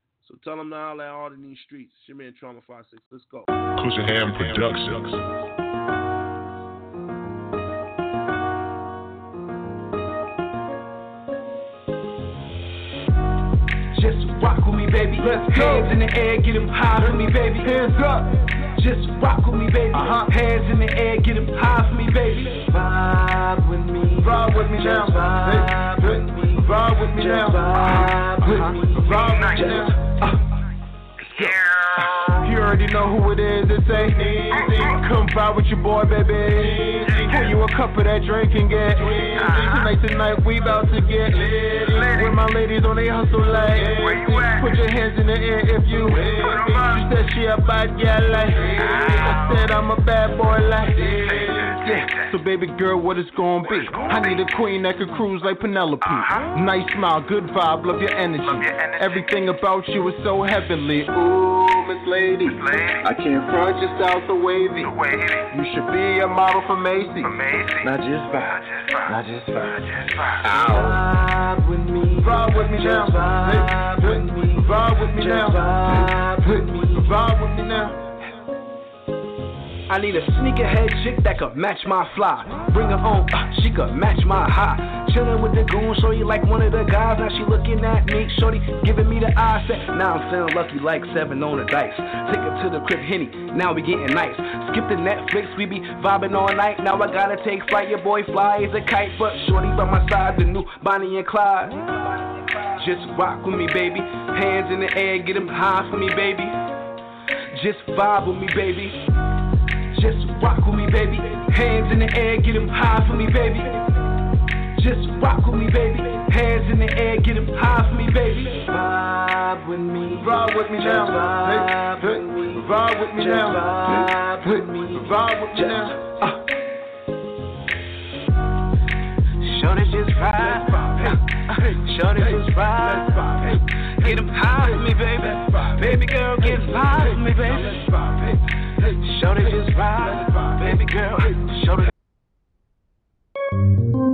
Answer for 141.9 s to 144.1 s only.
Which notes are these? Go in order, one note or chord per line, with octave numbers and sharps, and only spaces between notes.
C#5
G2
A#2
C4